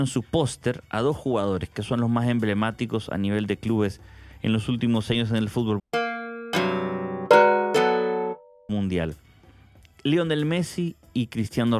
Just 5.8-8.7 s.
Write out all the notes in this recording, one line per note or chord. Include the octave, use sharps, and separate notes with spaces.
A#3
G2 C3 F#3
G#3 F#4 B4 D5 A#5
F#3 B3 A4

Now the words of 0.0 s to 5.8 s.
en su póster a dos jugadores que son los más emblemáticos a nivel de clubes en los últimos años en el fútbol